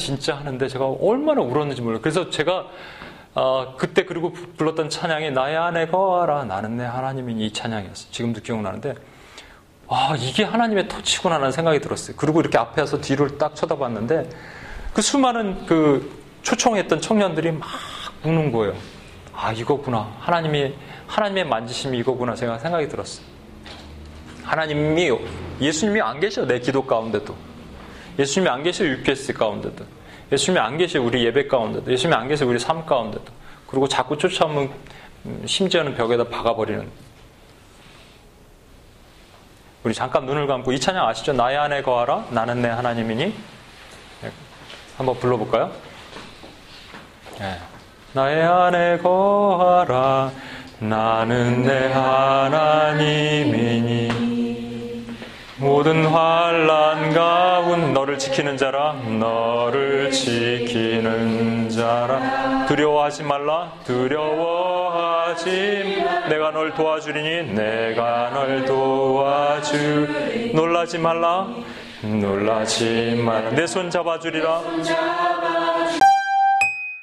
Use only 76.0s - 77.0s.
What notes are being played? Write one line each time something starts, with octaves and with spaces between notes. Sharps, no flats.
G5
D#7